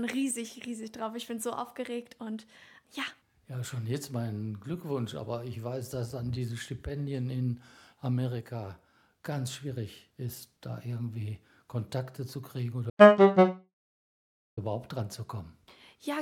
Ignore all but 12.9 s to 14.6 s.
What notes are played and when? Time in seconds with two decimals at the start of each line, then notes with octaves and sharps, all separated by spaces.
13.00 G#3
13.19 G3
13.37 F#3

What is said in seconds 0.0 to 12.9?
riesig, riesig drauf. Ich bin so aufgeregt und ja. Ja, schon jetzt mein Glückwunsch, aber ich weiß, dass an diese Stipendien in Amerika ganz schwierig ist, da irgendwie Kontakte zu kriegen oder